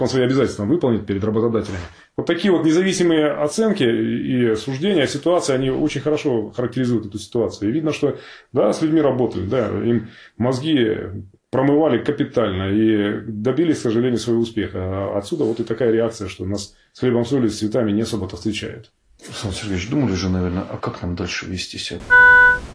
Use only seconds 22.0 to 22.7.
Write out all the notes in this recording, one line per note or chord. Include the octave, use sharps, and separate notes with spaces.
B4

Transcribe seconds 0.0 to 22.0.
он свои обязательства выполнит перед работодателями. Вот такие вот независимые оценки и суждения о ситуации, они очень хорошо характеризуют эту ситуацию. И видно, что да, с людьми работают, да, им мозги промывали капитально и добились, к сожалению, своего успеха. А отсюда вот и такая реакция, что нас с хлебом соли, с цветами не особо-то встречают. Александр Сергеевич, думали же, наверное, а как нам дальше вести себя,